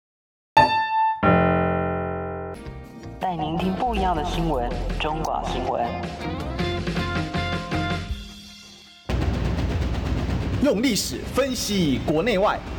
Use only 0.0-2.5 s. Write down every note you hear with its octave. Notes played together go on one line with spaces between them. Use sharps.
A5
F1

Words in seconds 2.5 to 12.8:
带您听不一样的新闻，中广新闻。用历史分析国内外，